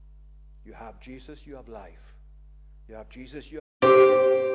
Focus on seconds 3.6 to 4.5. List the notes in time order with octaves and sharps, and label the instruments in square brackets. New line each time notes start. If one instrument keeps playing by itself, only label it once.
[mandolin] G4 [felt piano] C5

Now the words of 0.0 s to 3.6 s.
You have Jesus, you have life. You have Jesus, you